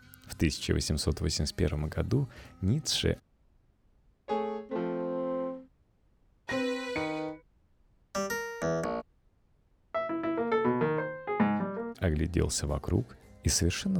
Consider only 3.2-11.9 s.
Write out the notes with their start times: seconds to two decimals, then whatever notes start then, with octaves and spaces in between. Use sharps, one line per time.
4.28 A3 G#4 C#5
4.71 F3 A3 C4
6.49 C4 B4 A#6
6.96 D#3 C#7
8.15 G3
8.30 A#4
8.62 E2
8.84 A#1
9.94 E5
10.09 E4
10.23 E4
10.37 A#3
10.52 A4
10.65 B2
10.81 D#3
10.98 C5
11.27 G#4
11.40 G#2
11.60 G3
11.77 A#3